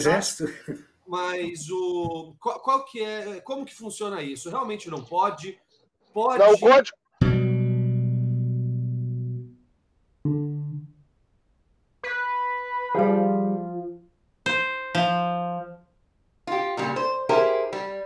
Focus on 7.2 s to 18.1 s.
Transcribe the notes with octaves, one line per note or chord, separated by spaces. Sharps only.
B2 F#3 G3
D3
B4
F3 G3 G4 G#4
C5
F3
F4 G4
A#2 C#3 G3
C5
E4 G4 G#4 A#4 C5
G3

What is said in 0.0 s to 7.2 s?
exército? Mas o qual, qual, que é, como que funciona isso? Realmente não pode? Pode. Não, o código,